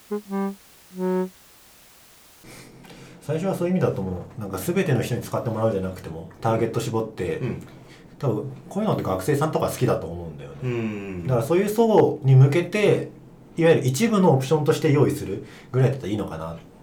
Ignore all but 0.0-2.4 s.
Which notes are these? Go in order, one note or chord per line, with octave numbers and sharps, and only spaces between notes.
G#3
G3
F#3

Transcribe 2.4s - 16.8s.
最初はそういう意味だともうなんか全ての人に使ってもらうじゃなくてもターゲット絞って、うん多分こういうのって学生さんとか好きだと思うんだよね、うん。だからそういう層に向けていわゆる一部のオプションとして用意するぐらいだったらいいのかなっ